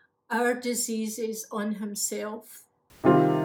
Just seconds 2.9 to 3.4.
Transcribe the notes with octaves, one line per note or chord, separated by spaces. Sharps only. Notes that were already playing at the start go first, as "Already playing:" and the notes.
C3 D#3 G3 C4 F4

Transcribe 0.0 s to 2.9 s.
our diseases on himself.